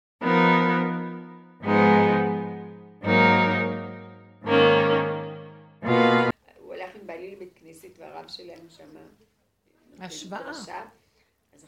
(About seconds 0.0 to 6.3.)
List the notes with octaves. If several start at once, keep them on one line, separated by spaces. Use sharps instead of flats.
F3 B3 D#4 A#4
G#2 F3 G#3 B3 D#4
G#2 F#3 A#3 D#4 A#4
G#2 D#3 A#3 C#4
B2 A#3 F4 B4 F5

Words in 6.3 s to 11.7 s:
הוא הלך עם בעלי לבית כנסת, והרב שלנו שם... השוואה. אז